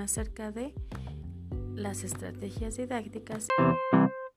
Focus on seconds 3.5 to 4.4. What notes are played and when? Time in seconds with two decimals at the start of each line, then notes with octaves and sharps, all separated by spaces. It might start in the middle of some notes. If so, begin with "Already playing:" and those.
Already playing: C5
3.58 E2 C3 E3
3.93 C2 C3 E3